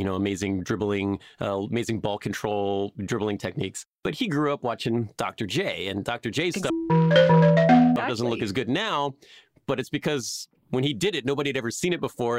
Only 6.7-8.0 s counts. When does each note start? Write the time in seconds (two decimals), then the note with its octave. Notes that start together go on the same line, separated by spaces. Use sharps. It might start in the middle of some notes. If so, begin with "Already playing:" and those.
Already playing: E4
6.90 E3
7.11 D5
7.16 C5
7.29 E3
7.42 D5
7.57 E5
7.69 B3 F#5